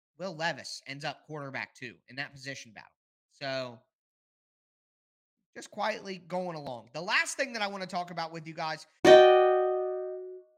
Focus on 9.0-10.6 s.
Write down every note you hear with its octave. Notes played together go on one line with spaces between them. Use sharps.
F#4 D5 D#5 G5